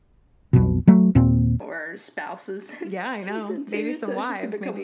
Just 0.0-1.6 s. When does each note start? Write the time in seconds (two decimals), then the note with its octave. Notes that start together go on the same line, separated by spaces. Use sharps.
0.53 B1 F2 B2
0.87 F#3 A3
1.15 D#2 A#2 C4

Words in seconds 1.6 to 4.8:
or spouses. Yeah, I know. season two, Maybe some so it's wives, become maybe.